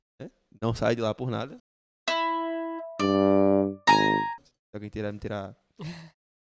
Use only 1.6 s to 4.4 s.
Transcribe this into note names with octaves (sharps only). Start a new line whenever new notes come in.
E4
G2 D5
G#1 G#5 A#5